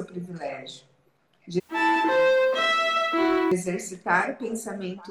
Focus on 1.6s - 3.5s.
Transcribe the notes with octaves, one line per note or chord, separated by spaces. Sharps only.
E4 A5
C5
E5
E4 F#4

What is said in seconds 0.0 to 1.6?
privilégio, de